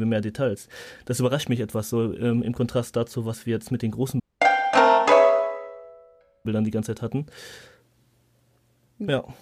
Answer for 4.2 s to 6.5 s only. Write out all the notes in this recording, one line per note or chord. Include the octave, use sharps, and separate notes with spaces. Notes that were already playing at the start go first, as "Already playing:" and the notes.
F5 G5
A3 C4 A#4
G#4 B4 C#5 E5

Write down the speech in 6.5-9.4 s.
Bildern die ganze Zeit hatten. Ja.